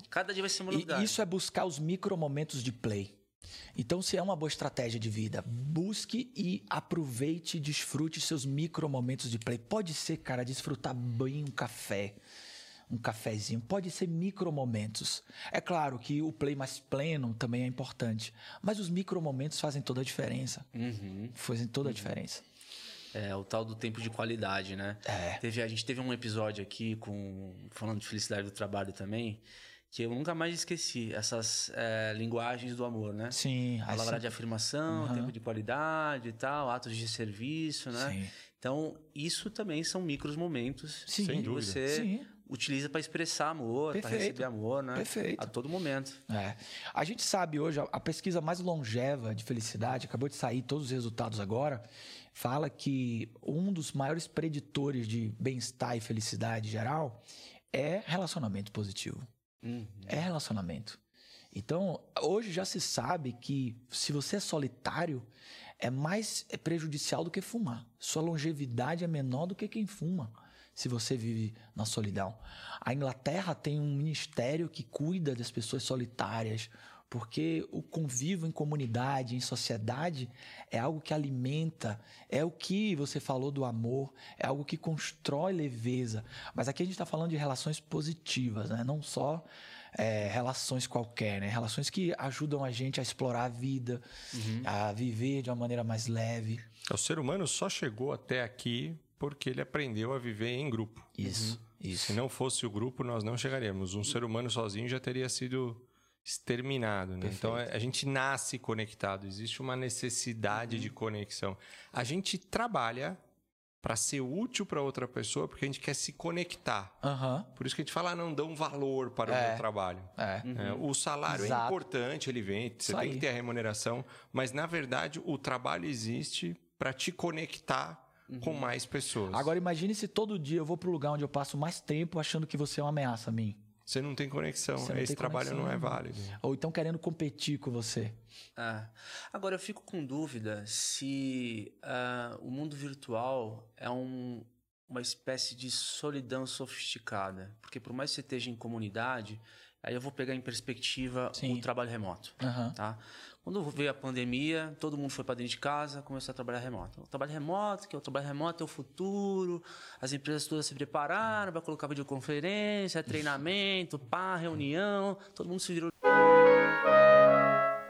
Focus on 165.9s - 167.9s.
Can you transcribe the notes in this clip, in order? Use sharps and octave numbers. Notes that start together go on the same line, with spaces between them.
D#3 G#3 C#4 G#4 B4
A#4 C#5
C#3 G#3 C#4 B4 D#5
C#5 E5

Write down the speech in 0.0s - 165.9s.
Cada dia vai ser uma novidade. E isso é buscar os micromomentos de play. Então, se é uma boa estratégia de vida, busque e aproveite e desfrute seus micromomentos de play. Pode ser, cara, desfrutar bem um café, um cafezinho. Pode ser micromomentos. É claro que o play mais pleno também é importante, mas os micromomentos fazem toda a diferença. Uhum. Fazem toda a diferença. É, o tal do tempo de qualidade, né? É. Teve, a gente teve um episódio aqui com falando de felicidade do trabalho também, que eu nunca mais esqueci. Essas é, linguagens do amor, né? Sim, Palavra assim- de afirmação, Aham. tempo de qualidade e tal, atos de serviço, né? Sim. Então, isso também são micros momentos Sim. que Sem dúvida. você Sim. utiliza para expressar amor, para receber amor, né? Perfeito. A todo momento. É. A gente sabe hoje, a- a pesquisa mais longeva de felicidade, acabou de sair todos os resultados agora, fala que um dos maiores preditores de bem-estar e felicidade geral é relacionamento positivo. É relacionamento. Então, hoje já se sabe que se você é solitário, é mais prejudicial do que fumar. Sua longevidade é menor do que quem fuma, se você vive na solidão. A Inglaterra tem um ministério que cuida das pessoas solitárias, porque o convívio em comunidade, em sociedade, é algo que alimenta, é o que você falou do amor, é algo que constrói leveza. Mas aqui a gente está falando de relações positivas, né? não só é, relações qualquer, né? relações que ajudam a gente a explorar a vida, a viver de uma maneira mais leve. O ser humano só chegou até aqui porque ele aprendeu a viver em grupo. Isso, isso. Se não fosse o grupo, nós não chegaríamos. Um ser humano sozinho já teria sido exterminado. Né? Então a gente nasce conectado, existe uma necessidade de conexão. A gente trabalha para ser útil para outra pessoa porque a gente quer se conectar. Aham. Por isso que a gente fala, ah, não dão valor para o É. meu trabalho. É. É, o salário é Exato. importante, ele vem, você Isso tem aí. que ter a remuneração, mas na verdade o trabalho existe para te conectar com mais pessoas. Agora imagine se todo dia eu vou pro lugar onde eu passo mais tempo achando que você é uma ameaça a mim. Você não tem conexão, não esse tem trabalho conexão. não é válido. Ou então querendo competir com você. É. Agora, eu fico com dúvida se ah, o mundo virtual é um- uma espécie de solidão sofisticada. Porque por mais que você esteja em comunidade, aí eu vou pegar em perspectiva o trabalho remoto. Aham. Tá? Quando veio a pandemia, todo mundo foi para dentro de casa, começou a trabalhar remoto. O trabalho remoto, que é o trabalho remoto é o futuro, as empresas todas se prepararam para colocar videoconferência, treinamento, pá, reunião, todo mundo se virou